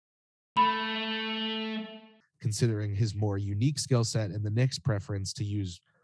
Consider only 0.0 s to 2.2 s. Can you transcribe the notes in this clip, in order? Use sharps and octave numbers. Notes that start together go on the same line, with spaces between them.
A3 B5